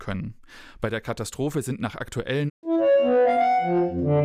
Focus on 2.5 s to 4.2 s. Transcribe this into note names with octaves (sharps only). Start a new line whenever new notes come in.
E4
C#5
B3
F5
F#5
F3
F2
D3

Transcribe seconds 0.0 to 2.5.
können. Bei der Katastrophe sind nach aktuellen